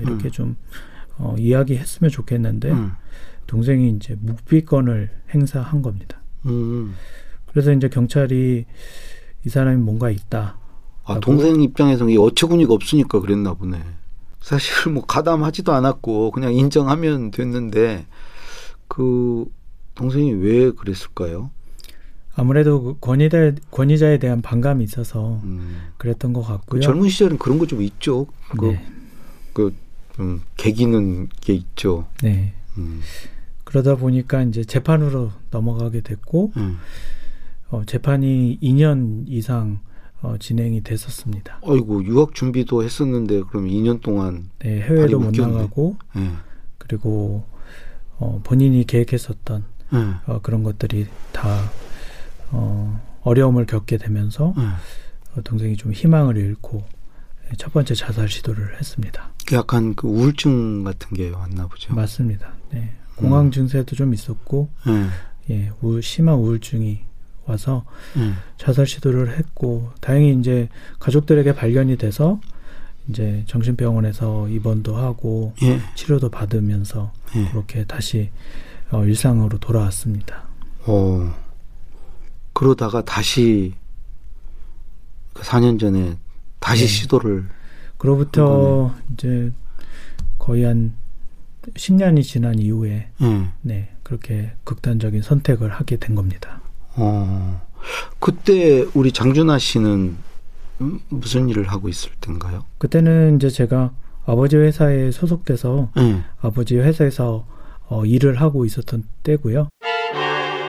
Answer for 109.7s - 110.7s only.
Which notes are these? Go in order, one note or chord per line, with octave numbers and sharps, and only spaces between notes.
A4 A#4 F5 A5 B5
D3 F#4 G4 C5 G#5 A#5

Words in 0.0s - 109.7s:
이렇게 음. 좀 어, 이야기했으면 좋겠는데 음. 동생이 이제 묵비권을 행사한 겁니다. 음. 그래서 이제 경찰이 이 사람이 뭔가 있다. 아, 동생 입장에서는 어처구니가 없으니까 그랬나 보네. 사실 뭐 가담하지도 않았고 그냥 인정하면 됐는데 그 동생이 왜 그랬을까요? 아무래도 그 권위자, 권위자에 대한 반감이 있어서 음. 그랬던 것 같고요. 그 젊은 시절은 그런 거 좀 있죠. 그, 네. 그, 음, 개기는 게 있죠. 네. 음. 그러다 보니까 이제 재판으로 넘어가게 됐고, 음. 어, 재판이 2년 이상 어, 진행이 됐었습니다. 아이고 유학 준비도 했었는데 그럼 2년 동안 네, 해외도 못 나가고 네. 그리고 어, 본인이 계획했었던 네. 어, 그런 것들이 다 어, 어려움을 겪게 되면서 네. 어, 동생이 좀 희망을 잃고 첫 번째 자살 시도를 했습니다. 약간 그 우울증 같은 게 왔나 보죠. 맞습니다. 네. 공황 증세도 좀 있었고, 네. 예, 우, 심한 우울증이 와서 음. 자살 시도를 했고 다행히 이제 가족들에게 발견이 돼서 이제 정신병원에서 입원도 하고 예. 치료도 받으면서 예. 그렇게 다시 어, 일상으로 돌아왔습니다. 어. 그러다가 다시 그 4년 전에 다시 네. 시도를 그로부터 이제 거의 한 10년이 지난 이후에 음. 네 그렇게 극단적인 선택을 하게 된 겁니다. 어, 그때 우리 장준하 씨는 무슨 일을 하고 있을 텐가요? 그때는 이제 제가 아버지 회사에 소속돼서 네. 아버지 회사에서 어, 일을 하고 있었던 때고요.